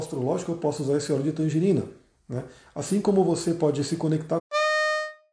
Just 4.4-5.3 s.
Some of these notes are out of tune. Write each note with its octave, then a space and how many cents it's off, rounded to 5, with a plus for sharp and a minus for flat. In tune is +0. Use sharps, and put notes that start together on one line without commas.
D#5 -20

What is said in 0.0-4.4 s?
astrológico, eu posso usar esse óleo de tangerina. Né? Assim como você pode se conectar